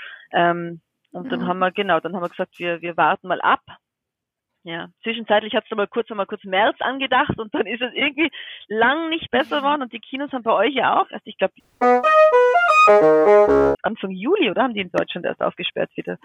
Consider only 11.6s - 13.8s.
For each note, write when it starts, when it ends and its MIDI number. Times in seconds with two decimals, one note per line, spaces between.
11.82 11.96 59
12.04 12.26 75
12.33 12.50 71
12.55 12.65 77
12.69 12.86 87
12.88 12.97 56
13.01 13.24 51
13.26 13.43 56
13.48 13.72 37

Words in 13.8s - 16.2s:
Anfang Juli, oder haben die in Deutschland erst aufgesperrt wieder?